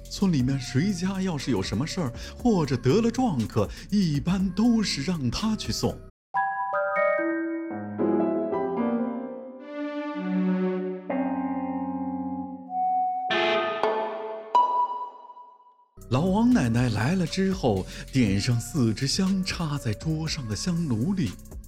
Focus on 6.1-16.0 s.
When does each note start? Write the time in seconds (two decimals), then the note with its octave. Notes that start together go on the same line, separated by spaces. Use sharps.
6.34 G5 B5 G#6
6.73 D5 D#6 F6 G6
6.96 D5 D#5 A#6 C#7
7.18 E4 G6
7.70 G#2
7.98 F3 F#3 G#3 B3 E4
8.20 E5
8.51 F2 G4 B5
8.77 A#3 B3 D4
8.98 C4
9.58 D4
10.13 F#3
11.10 F#2 C4 C#4
12.69 F#5
13.31 A3 F4 G#4
13.83 A3
14.55 B5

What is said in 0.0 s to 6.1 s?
村里面谁家要是有什么事儿，或者得了壮客，一般都是让她去送。